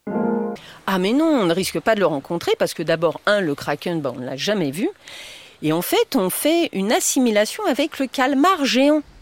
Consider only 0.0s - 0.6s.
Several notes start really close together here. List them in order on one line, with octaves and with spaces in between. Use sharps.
G#3 F3 A#3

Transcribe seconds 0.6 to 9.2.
Ah mais non, on ne risque pas de le rencontrer, parce que d'abord, un, le kraken, ben, on ne l'a jamais vu, et en fait, on fait une assimilation avec le calmar géant.